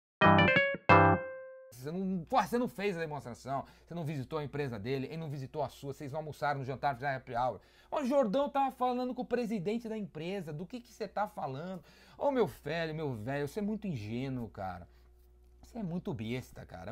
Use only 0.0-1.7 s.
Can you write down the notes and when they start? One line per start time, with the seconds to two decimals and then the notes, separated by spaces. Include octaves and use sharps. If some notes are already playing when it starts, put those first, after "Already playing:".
0.21 G2 E3 G3 D#5
0.39 D5
0.48 C5
0.56 C#5
0.89 G2 E3 G3 C5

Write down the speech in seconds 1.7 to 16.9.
Você não, você não fez a demonstração, você não visitou a empresa dele, ele não visitou a sua, vocês não almoçaram no jantar, fizeram happy hour. O Jordão tava falando com o presidente da empresa, do que, que você tá falando? Ô meu velho, meu velho, você é muito ingênuo, cara. Você é muito besta, cara.